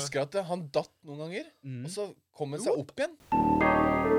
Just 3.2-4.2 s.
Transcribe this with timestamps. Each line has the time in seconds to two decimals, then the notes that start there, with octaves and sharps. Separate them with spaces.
3.32 D#1 A5
3.61 D#4 G4 C#5 C7
4.05 A3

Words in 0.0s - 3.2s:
husker at han datt noen ganger, og så kom han seg opp igjen.